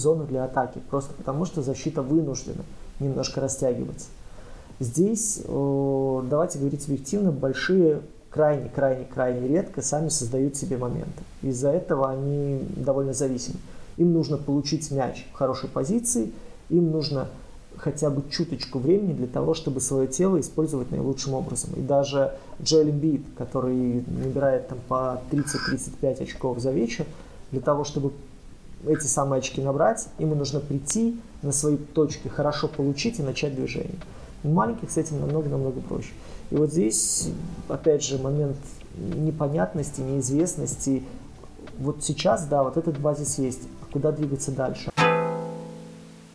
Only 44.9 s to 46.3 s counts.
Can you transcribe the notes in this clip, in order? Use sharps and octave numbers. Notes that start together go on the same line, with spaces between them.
E3 A3 C4 G4 G#4 B4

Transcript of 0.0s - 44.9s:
зону для атаки, просто потому что защита вынуждена немножко растягиваться. Здесь, давайте говорить объективно, большие крайне-крайне-крайне редко сами создают себе моменты. Из-за этого они довольно зависимы. Им нужно получить мяч в хорошей позиции, им нужно хотя бы чуточку времени для того, чтобы свое тело использовать наилучшим образом. И даже Джоэл Эмбит, который набирает там по 30-35 очков за вечер, для того, чтобы эти самые очки набрать, ему нужно прийти на свои точки, хорошо получить и начать движение. У маленьких с этим намного-намного проще. И вот здесь, опять же, момент непонятности, неизвестности. Вот сейчас, да, вот этот базис есть куда двигаться дальше,